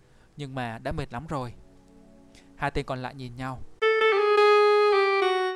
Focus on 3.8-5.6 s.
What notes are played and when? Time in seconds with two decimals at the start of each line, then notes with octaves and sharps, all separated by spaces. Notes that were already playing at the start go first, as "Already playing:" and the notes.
3.82 A4
4.01 A4
4.13 G4
4.19 G#4
4.37 G#4
4.93 G4
5.21 F#4